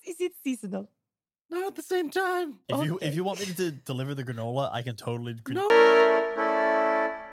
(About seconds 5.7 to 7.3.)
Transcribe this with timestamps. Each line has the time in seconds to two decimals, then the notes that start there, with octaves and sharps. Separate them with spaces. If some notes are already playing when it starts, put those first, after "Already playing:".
Already playing: A3 C#4 E4 A4 A#4 D5
6.35 A3 C#4 E4 A4 D5